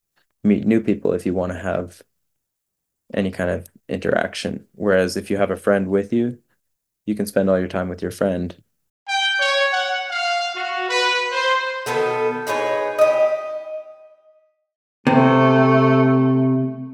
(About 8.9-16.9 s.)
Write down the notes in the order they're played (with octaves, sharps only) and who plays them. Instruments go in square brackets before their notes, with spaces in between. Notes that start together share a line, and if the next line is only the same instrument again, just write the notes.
[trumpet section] G5
C#5
F#5
F5
F#4
B4
C5
[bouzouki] B2 D#3 B3 A4
D#4 G#4 B4 C#5
G4 D#5
[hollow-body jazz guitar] C3 [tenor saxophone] A3